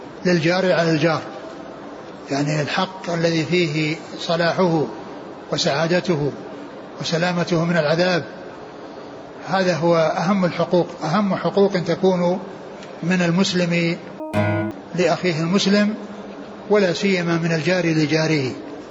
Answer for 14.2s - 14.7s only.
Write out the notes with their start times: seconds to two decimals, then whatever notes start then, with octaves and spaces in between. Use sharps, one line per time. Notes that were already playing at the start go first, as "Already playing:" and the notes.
Already playing: D#4
14.33 G#2 E3 G#3